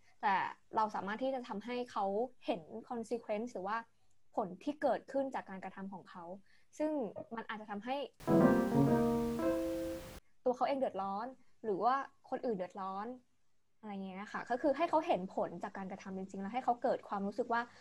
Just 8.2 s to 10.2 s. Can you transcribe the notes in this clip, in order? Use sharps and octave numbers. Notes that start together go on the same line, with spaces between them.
E3 F#3 G#3 B3 E4
G3 A#3 C4 F4 G4
C#3 A#3
C#2 A#3 D#4 A#4
E4 C5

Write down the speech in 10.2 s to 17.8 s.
ตัวเขาเองเดือดร้อนหรือว่าคนอื่นเดือดร้อนอะไรเงี้ยค่ะก็คือให้เขาเห็นผลจากการกระทำจริงๆ แล้วให้เขาเกิดความรู้สึกว่า